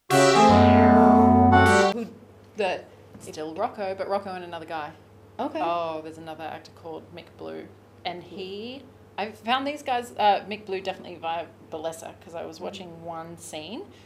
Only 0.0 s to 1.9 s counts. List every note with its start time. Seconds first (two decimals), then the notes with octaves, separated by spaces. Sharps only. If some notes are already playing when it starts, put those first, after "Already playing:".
0.10 C#3 F#4 G4 E5
0.35 E3 A3 C4 G#4
0.49 F#2 G#3 B3
1.52 C4 F#4 A4 F#5
1.66 G3 G4